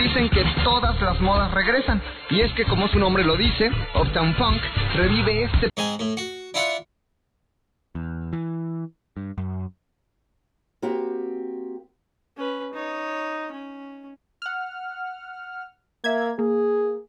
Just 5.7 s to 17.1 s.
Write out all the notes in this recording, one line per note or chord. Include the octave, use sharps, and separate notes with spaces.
G#2 C4 D#5 G#5
A2
F#4
D4 E4 F4 E5 F#5
E2
E3
G2
F#2
A#3 C4 F#4 G4
C#4 B4
D#4 C#5
C#4
F#5 F6
A#3 E5 G#6
A#3 G#4